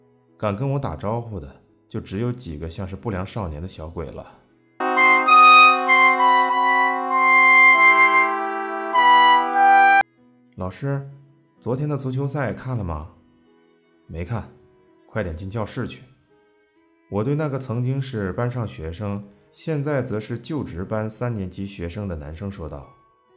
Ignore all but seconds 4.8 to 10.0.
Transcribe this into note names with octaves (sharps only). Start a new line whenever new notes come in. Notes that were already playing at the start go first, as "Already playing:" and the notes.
Already playing: C4 D#4 F#4
C6
C4 F#4 D#6
C6
B5
C4 F#4 B5
C6
A3 E4 G4
B3 E4 G4 B5
G5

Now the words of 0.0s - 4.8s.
敢跟我打招呼的就只有几个像是不良少年的小鬼了。